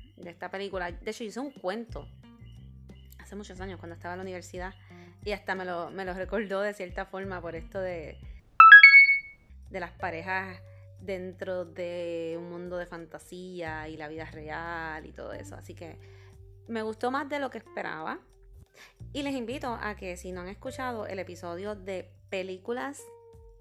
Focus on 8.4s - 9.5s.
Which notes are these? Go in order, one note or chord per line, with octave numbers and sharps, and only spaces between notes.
E6
G#6
C#7